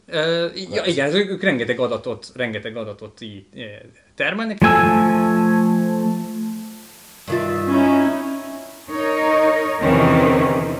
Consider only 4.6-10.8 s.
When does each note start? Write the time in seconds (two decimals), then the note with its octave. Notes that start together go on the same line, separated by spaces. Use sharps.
4.62 F3 A3 G#5 E6
7.28 G2 D#3 F4 E5
7.69 C#4 D#4 E4
8.91 D#4 A#4 C#5 D#5
9.82 E2 C3 D#3 E3 C4 C#4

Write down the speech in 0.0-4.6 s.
Uh, ja, igen, ők, ők rengeteg adatot, rengeteg adatot így termelnek,